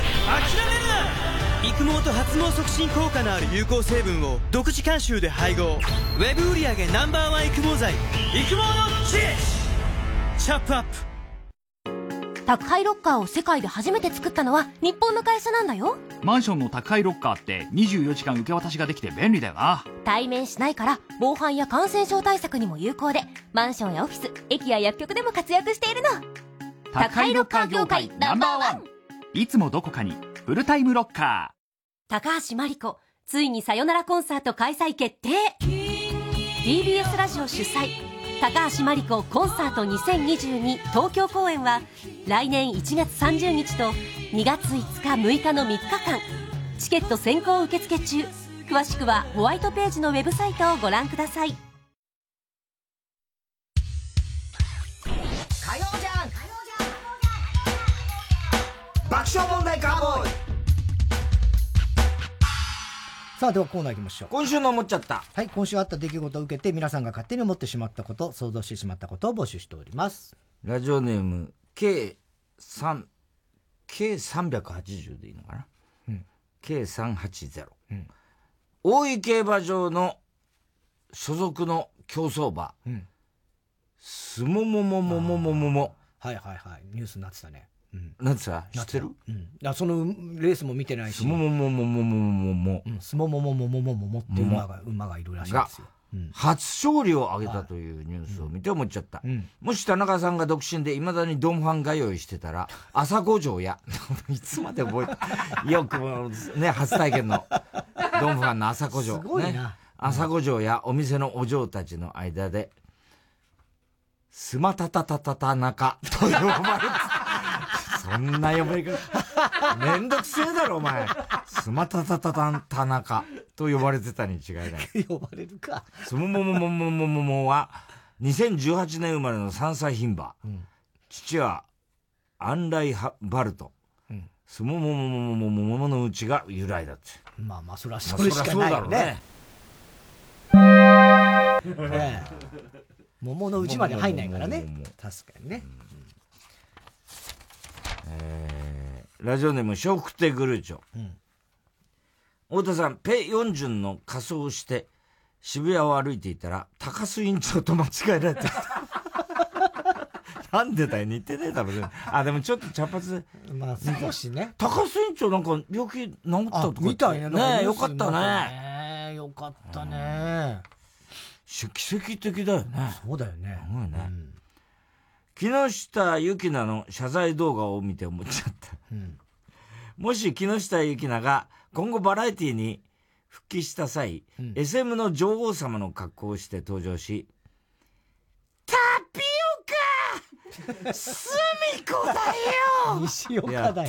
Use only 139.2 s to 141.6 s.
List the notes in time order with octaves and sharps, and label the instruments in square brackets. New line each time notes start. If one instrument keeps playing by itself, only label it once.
[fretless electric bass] G3 [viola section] C5 D#5 G5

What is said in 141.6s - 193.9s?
そうだろうね。桃のうちまで入んないからね。確かにね。えー、ラジオネーム、笑福亭グルーチョ。うん太田さん、ペ・ヨンジュンの仮装をして、渋谷を歩いていたら、高須委員長と間違えられてなんでだよ、似てねえだろ、ね。あ、でもちょっと茶髪で。まあ、少しね。高須委員長なんか病気治ったとか。みたいね。ねよかったね。よかったね。奇跡的だよね。そうだよね。すごいね。うん、木下ゆきなの謝罪動画を見て思っちゃった。うんもし木下ゆきなが今後バラエティに 復帰した際、うん、SM の女王様の格好をして登場し、タピオカすみこだよ西岡やだよ。